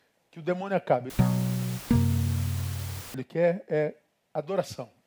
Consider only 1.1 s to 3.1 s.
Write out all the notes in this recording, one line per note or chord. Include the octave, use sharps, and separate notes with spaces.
B2 F#3
F#2 C3 A#3